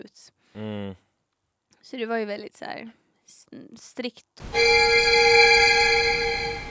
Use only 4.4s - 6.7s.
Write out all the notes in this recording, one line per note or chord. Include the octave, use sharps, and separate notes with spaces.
A#4 G#5 C7 D7